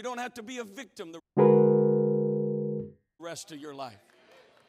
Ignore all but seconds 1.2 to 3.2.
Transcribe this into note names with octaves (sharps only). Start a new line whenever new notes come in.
D3 G#3 F#4 G#4 A#4 B4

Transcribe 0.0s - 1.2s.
don't have to be a victim the